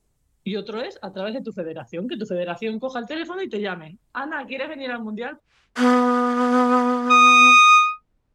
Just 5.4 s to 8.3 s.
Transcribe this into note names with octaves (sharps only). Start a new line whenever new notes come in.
B3
D#6